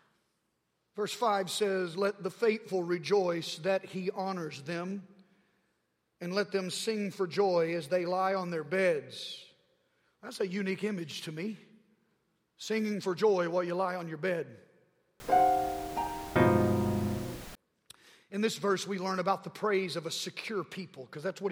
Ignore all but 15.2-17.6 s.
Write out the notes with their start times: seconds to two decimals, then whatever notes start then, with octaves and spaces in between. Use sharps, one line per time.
15.28 D#4 G4 C5 F5 F#5
15.97 G5 A#5
16.36 G1 G#2 B2 F3 D#4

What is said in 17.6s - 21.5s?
In this verse, we learn about the praise of a secure people, because that's what